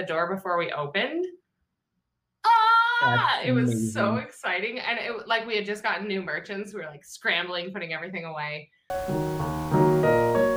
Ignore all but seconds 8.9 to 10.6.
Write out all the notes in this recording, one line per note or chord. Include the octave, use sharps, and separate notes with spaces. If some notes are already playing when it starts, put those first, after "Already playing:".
Already playing: C#5 F#5
D#3 F#3
D#2
D#3 F#3 A#3
A#2 A#4 D#5
F#3 A#3 C#5